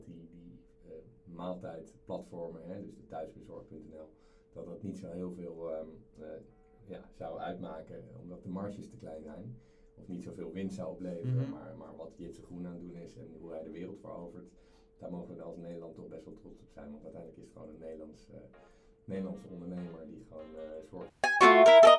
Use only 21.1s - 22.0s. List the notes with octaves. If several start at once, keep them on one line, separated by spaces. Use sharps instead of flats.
G#5
A3 D4 F4 F#4
E4 A#4
A4 A#4 D#5